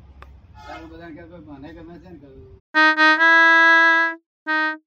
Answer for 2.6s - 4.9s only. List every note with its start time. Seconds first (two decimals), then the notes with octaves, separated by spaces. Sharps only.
2.75 D#4
2.98 D#4
3.19 E4
4.48 D#4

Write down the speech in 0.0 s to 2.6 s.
તારું બધા કે મને ગમે છે ને કહ્યું